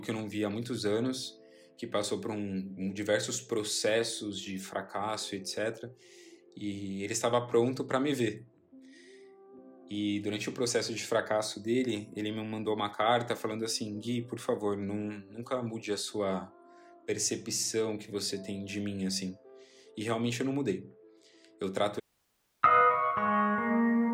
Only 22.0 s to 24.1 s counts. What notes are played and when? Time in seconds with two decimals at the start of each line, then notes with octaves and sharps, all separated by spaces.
22.64 B4 D#5 F5 D#6 E6
22.91 C#6
23.17 G#3 C#6
23.58 A#3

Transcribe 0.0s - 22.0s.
que eu não via há muitos anos, que passou por um, um, diversos processos de fracasso, etc. E ele estava pronto para me ver. E durante o processo de fracasso dele, ele me mandou uma carta falando assim: Gui, por favor, não, nunca mude a sua percepção que você tem de mim, assim. E realmente eu não mudei. Eu trato